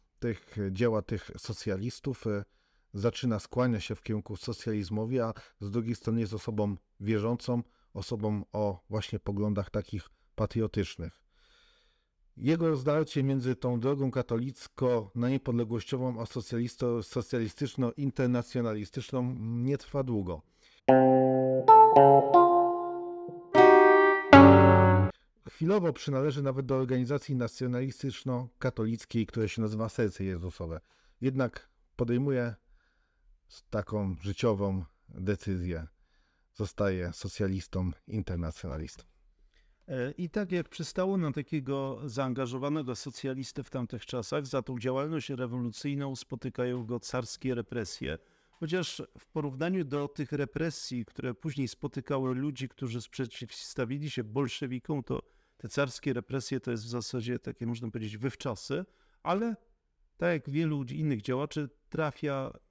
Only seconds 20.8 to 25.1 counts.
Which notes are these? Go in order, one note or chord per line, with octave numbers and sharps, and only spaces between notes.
C3
A4
C#3
F4
D#4 F#4 G4
G2 D3 F#3 C#4 G4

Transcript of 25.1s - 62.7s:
Chwilowo przynależy nawet do organizacji nacjonalistyczno-katolickiej, która się nazywa Serce Jezusowe. Jednak podejmuje taką życiową decyzję. Zostaje socjalistą, internacjonalistą. I tak jak przystało na takiego zaangażowanego socjalistę w tamtych czasach, za tą działalność rewolucyjną spotykają go carskie represje. Chociaż w porównaniu do tych represji, które później spotykały ludzi, którzy sprzeciwstawili się bolszewikom, to te carskie represje to jest w zasadzie takie, można powiedzieć, wywczasy, ale tak jak wielu innych działaczy, trafia